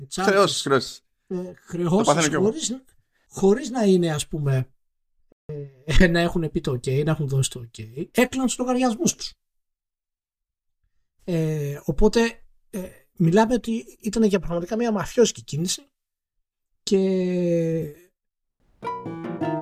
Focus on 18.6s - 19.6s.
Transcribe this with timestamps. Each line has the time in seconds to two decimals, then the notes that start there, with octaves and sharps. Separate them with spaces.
18.83 B1 A#4 B5
19.05 E3
19.24 A#2 F3 G3
19.41 C#2 D#3 E4 F4 E5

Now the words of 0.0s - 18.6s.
χρεώσεις, χρεώσεις. Ε, χωρίς, χωρίς να είναι ας πούμε ε, να έχουν πει το ok, να έχουν δώσει το ok, έκλειναν τους λογαριασμούς τους. Ε, οπότε ε, μιλάμε ότι ήταν για πραγματικά μια μαφιόζικη κίνηση και